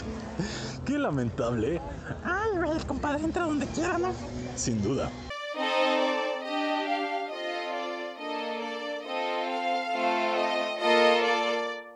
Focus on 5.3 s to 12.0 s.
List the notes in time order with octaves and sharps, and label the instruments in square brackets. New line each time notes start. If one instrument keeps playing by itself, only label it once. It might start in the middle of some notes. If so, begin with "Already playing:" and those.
Already playing: [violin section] D5
C4 D#4 A4 D#5
D5
D4 G4 D#5
F5
C4 F4 A4 D#5
D5
A#3 D4 A4 D#5
D5
C4 F4 A4 D#5
F5
A3 C4 F4 A4
D#5
A#3 F4 A4 D#5
D5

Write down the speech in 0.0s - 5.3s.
Qué lamentable, ¿eh? Ay, güey, el compadre entra donde quiera, ¿no? Sin duda.